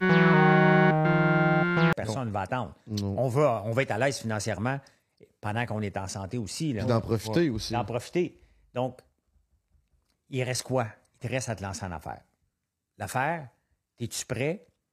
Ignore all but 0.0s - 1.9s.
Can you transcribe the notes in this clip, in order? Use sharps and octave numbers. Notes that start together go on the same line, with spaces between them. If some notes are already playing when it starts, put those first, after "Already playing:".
Already playing: F#3
E3
D#3
F3
E3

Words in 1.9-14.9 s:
Personne ne va attendre. Non. On, va, on va être à l'aise financièrement pendant qu'on est en santé aussi. là. Puis d'en profiter aussi. D'en profiter. Donc, il reste quoi? Il te reste à te lancer en affaires. L'affaire, es-tu prêt